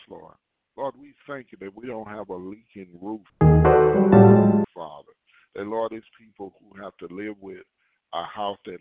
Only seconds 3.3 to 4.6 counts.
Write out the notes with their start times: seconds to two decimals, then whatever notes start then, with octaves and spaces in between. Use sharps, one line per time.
3.41 D#2 D#3 G#4
3.65 F#4 A4 B4 C5 D5
3.95 F#3 G3
4.12 A2 F#3 G3 F4 A5
4.30 G#3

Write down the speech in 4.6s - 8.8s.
Father. That Lord, it's people who have to live with a house that